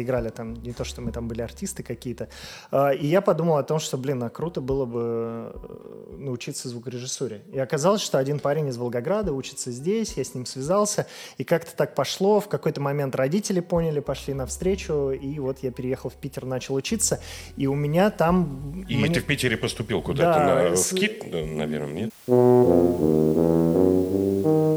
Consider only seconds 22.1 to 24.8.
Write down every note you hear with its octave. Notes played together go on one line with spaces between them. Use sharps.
B2
F2
D#2
E2
F#2
G2
D#3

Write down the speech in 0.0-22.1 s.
играли там, не то, что мы там были артисты какие-то. А, И я подумал о том, что, блин, а круто было бы научиться звукорежиссуре. И оказалось, что один парень из Волгограда учится здесь, я с ним связался, и как-то так пошло. В какой-то момент родители поняли, пошли навстречу, и вот я переехал в Питер, начал учиться, и у меня там... И мне- ты в Питере поступил куда-то Да, на, с- в КИТ, наверное, нет?